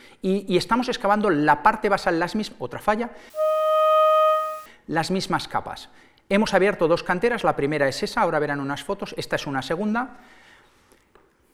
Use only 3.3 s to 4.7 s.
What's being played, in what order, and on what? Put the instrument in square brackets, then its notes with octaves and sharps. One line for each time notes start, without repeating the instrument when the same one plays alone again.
[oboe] D#5